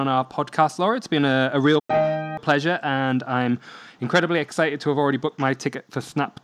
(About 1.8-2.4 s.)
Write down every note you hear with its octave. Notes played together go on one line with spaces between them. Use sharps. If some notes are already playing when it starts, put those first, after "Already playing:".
D#3 D#5 G5